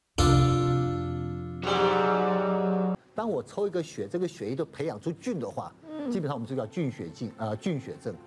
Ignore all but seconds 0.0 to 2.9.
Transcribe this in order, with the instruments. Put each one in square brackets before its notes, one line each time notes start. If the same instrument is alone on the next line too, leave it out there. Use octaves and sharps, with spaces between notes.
[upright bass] F2 C3 [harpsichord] D4 F4 A4
[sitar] G#2 G3 [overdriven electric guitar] F#3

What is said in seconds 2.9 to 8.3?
当我抽一个血，这个血液都培养出菌的话，基本上我们就叫菌血症啊，菌血症。